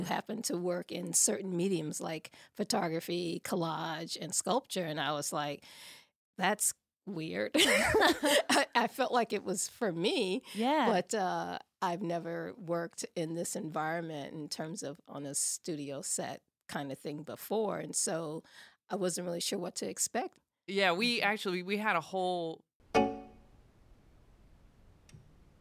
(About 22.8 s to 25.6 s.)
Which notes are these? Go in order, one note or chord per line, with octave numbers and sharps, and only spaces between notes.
A3 C#4 F#4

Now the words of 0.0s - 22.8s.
who happened to work in certain mediums like photography, collage, and sculpture. And I was like, that's weird. I, I, felt like it was for me. Yeah. But uh, I've never worked in this environment in terms of on a studio set kind of thing before. And so I wasn't really sure what to expect. Yeah, we actually we had a whole